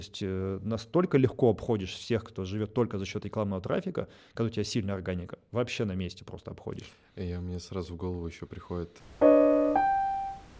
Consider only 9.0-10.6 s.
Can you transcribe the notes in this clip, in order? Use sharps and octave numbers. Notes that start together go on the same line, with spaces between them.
D4 B4 C#5 D#5
G5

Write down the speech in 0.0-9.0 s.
есть э, настолько легко обходишь всех, кто живет только за счет рекламного трафика, когда у тебя сильная органика, вообще на месте просто обходишь. И мне сразу в голову еще приходит